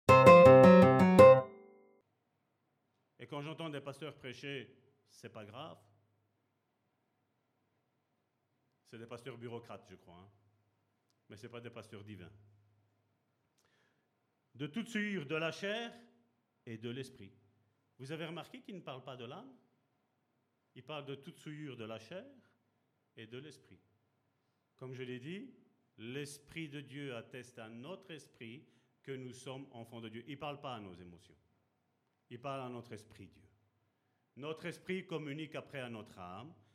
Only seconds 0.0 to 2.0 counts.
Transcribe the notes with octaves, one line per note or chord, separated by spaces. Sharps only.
C3 C5
F3 C5
C3
F#3
C3
F#3
C3 C5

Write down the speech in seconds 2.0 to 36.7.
Et quand j'entends des pasteurs prêcher, c'est pas grave. C'est des pasteurs bureaucrates, je crois. Hein. mais ce pas des pasteurs divins. De toute souillure de la chair et de l'esprit. Vous avez remarqué qu'il ne parle pas de l'âme? Il parle de toute souillure de la chair et de l'esprit. Comme je l'ai dit, l'Esprit de Dieu atteste à notre esprit que nous sommes enfants de Dieu. Il ne parle pas à nos émotions. Il parle à notre esprit Dieu. Notre esprit communique après à notre âme,